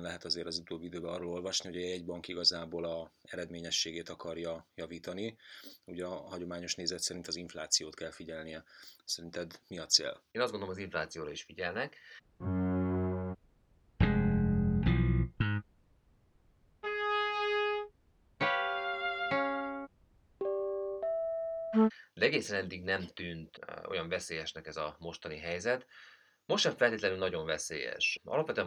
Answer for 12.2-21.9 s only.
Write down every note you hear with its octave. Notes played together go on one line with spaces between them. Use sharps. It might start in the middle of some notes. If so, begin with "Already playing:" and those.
F#2
F1 G2 A#2 G#3
B1 E3 F3
G#2
G#4
G4 B4 C#5 F5
C#4
G4 D5
E5
A3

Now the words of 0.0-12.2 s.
lehet azért az utóbbi időben arról olvasni, hogy egy bank igazából a eredményességét akarja javítani. Ugye a hagyományos nézet szerint az inflációt kell figyelnie. Szerinted mi a cél? Én azt gondolom, az inflációra is figyelnek,